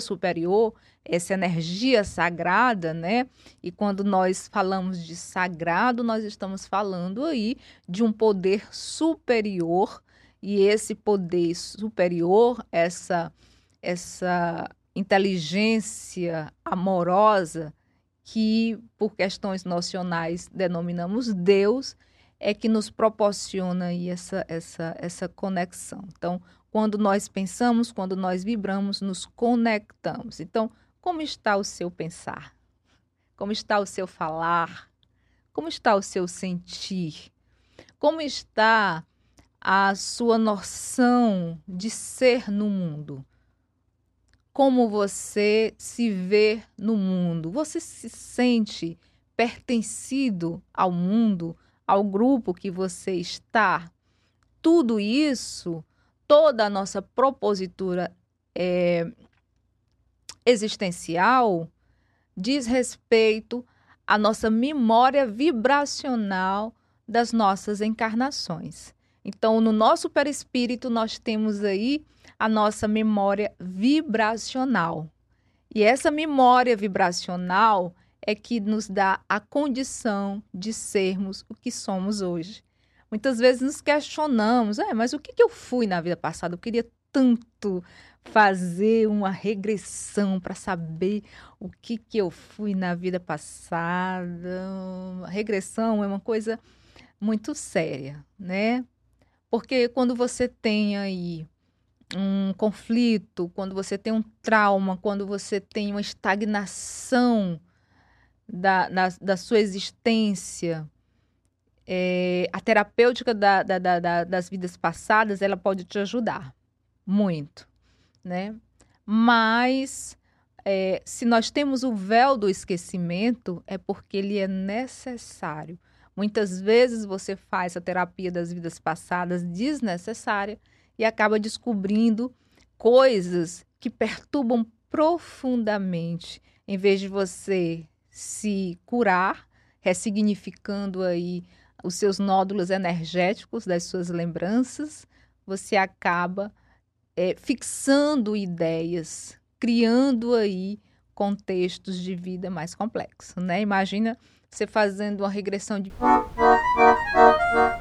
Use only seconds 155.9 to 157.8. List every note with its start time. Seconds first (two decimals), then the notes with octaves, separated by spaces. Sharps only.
156.01 B3 D4 F#4 A4
156.38 A#3 D#4 F#4 B5
156.51 A#5
156.63 B5
156.76 A#3 D#4 F#4 D6
156.86 B5
156.96 A#5
157.05 G#5
157.14 A#3 D#4 F#4 E5
157.26 D#5
157.39 F5
157.51 A#3 D#4 F#4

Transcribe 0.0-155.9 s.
superior, essa energia sagrada, né? E quando nós falamos de sagrado, nós estamos falando aí de um poder superior, e esse poder superior, essa essa inteligência amorosa que por questões nocionais denominamos Deus, é que nos proporciona aí essa, essa, essa conexão. Então, quando nós pensamos, quando nós vibramos, nos conectamos. Então, como está o seu pensar? Como está o seu falar? Como está o seu sentir? Como está a sua noção de ser no mundo? Como você se vê no mundo? Você se sente pertencido ao mundo, ao grupo que você está? Tudo isso toda a nossa propositura é, existencial diz respeito à nossa memória vibracional das nossas encarnações. Então, no nosso perispírito, nós temos aí a nossa memória vibracional. E essa memória vibracional é que nos dá a condição de sermos o que somos hoje. Muitas vezes nos questionamos, é, mas o que, que eu fui na vida passada? Eu queria tanto fazer uma regressão para saber o que, que eu fui na vida passada. Regressão é uma coisa muito séria, né? Porque quando você tem aí um conflito, quando você tem um trauma, quando você tem uma estagnação da, da, da sua existência, é, a terapêutica da, da, da, das vidas passadas, ela pode te ajudar muito, né? Mas é, se nós temos o véu do esquecimento, é porque ele é necessário. Muitas vezes você faz a terapia das vidas passadas desnecessária e acaba descobrindo coisas que perturbam profundamente. Em vez de você se curar, ressignificando aí os seus nódulos energéticos das suas lembranças, você acaba é, fixando ideias, criando aí contextos de vida mais complexos, né? Imagina você fazendo uma regressão de